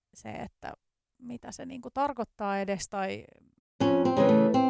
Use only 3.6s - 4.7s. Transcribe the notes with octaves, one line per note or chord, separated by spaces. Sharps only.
F2 C#4
C4
C#3 E3 G#3
A3
C4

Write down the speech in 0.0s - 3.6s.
se, että mitä se niin kuin tarkoittaa edes tai